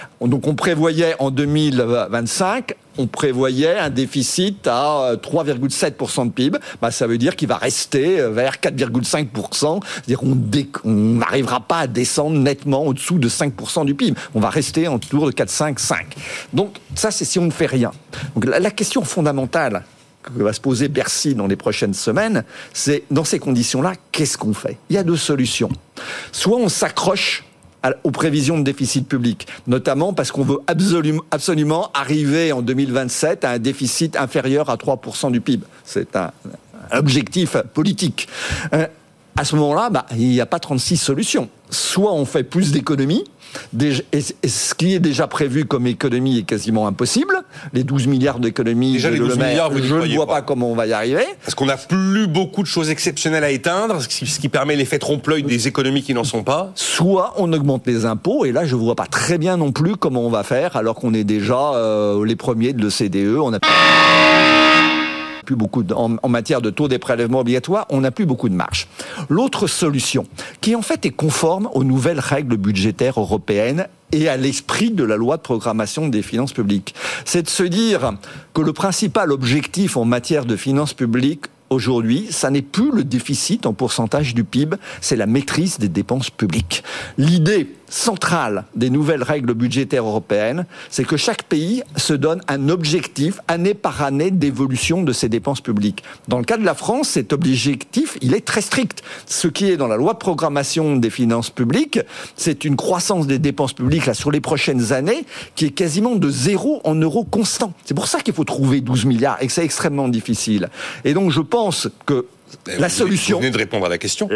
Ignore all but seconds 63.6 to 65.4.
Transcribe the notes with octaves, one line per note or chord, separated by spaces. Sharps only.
D#4 C#5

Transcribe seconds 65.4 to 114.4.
plus beaucoup en, en, matière de taux des prélèvements obligatoires, on n'a plus beaucoup de marge. L'autre solution, qui en fait est conforme aux nouvelles règles budgétaires européennes et à l'esprit de la loi de programmation des finances publiques. C'est de se dire que le principal objectif en matière de finances publiques aujourd'hui, ça n'est plus le déficit en pourcentage du PIB, c'est la maîtrise des dépenses publiques. L'idée centrale des nouvelles règles budgétaires européennes, c'est que chaque pays se donne un objectif année par année d'évolution de ses dépenses publiques. Dans le cas de la France, cet objectif, il est très strict. Ce qui est dans la loi de programmation des finances publiques, c'est une croissance des dépenses publiques là, sur les prochaines années qui est quasiment de zéro en euros constants. C'est pour ça qu'il faut trouver 12 milliards et que c'est extrêmement difficile. Et donc je pense que la solution. Vous venez de répondre à la question.